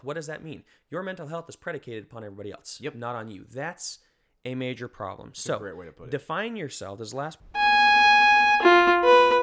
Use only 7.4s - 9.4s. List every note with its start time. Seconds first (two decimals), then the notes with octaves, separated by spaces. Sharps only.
7.57 G#5
8.63 F4
9.04 B4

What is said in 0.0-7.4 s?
What does that mean? Your mental health is predicated upon everybody else, Yep. not on you. That's a major problem. so, great way to put it. define yourself. This is the last